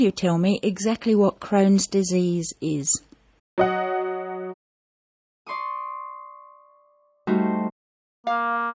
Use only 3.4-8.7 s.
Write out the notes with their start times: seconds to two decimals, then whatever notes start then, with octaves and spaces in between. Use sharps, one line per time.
3.58 F#3 D#5 F#5
5.46 D5 C6 C#6 D#6
7.27 G3 A3 D#4 F#4 C5
8.27 A#3 F5